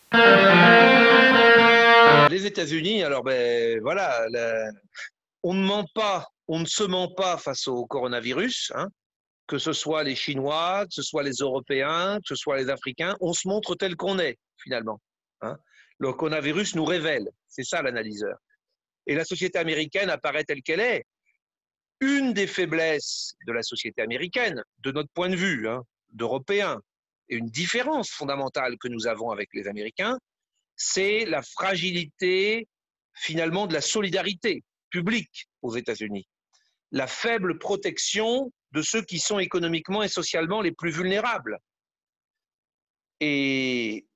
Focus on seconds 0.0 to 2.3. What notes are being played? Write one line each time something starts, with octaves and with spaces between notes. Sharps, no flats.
A#3
G3
G3
F3
A#3
C4
A#3
C4
A#3
A#3
D3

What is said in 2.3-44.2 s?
les États-Unis, alors ben voilà, on ne ment pas, on ne se ment pas face au coronavirus. Hein que ce soit les Chinois, que ce soit les Européens, que ce soit les Africains, on se montre tel qu'on est, finalement. Hein. Le coronavirus nous révèle, c'est ça l'analyseur. Et la société américaine apparaît telle qu'elle est. Une des faiblesses de la société américaine, de notre point de vue, hein, d'Européens, et une différence fondamentale que nous avons avec les Américains, c'est la fragilité finalement de la solidarité publique aux États-Unis, la faible protection de ceux qui sont économiquement et socialement les plus vulnérables. Et